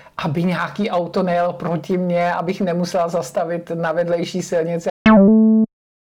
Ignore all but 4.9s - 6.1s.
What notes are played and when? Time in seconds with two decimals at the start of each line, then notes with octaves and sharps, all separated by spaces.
5.06 A3
5.17 G3
5.28 A3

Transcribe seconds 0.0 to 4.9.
aby nějaký auto nejel proti mně, abych nemusela zastavit na vedlejší silnici